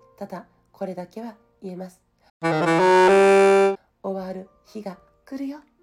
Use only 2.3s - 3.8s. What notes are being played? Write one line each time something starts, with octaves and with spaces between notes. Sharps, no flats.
E3
D#3
F3
E3
F#3
G3